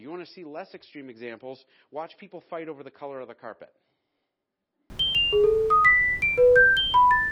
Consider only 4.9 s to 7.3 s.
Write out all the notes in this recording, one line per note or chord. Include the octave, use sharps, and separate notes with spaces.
G7
F7
G#4
A4
D#6
B6
D7
B4
G6
G7
B5
A6